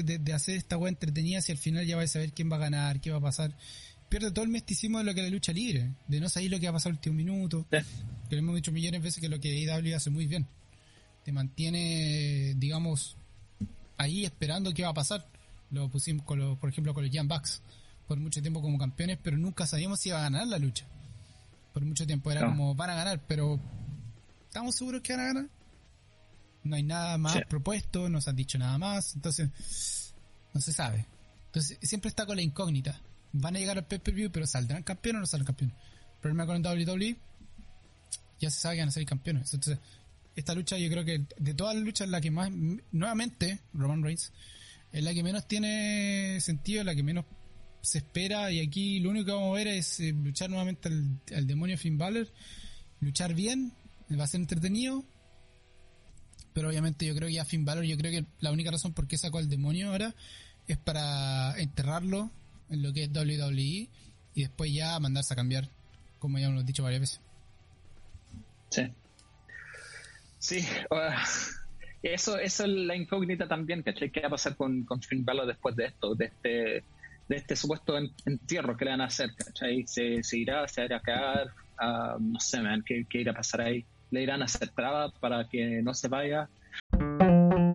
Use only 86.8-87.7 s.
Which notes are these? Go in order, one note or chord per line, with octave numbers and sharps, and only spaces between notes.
F3
D3
F#3
F3
F#3
F3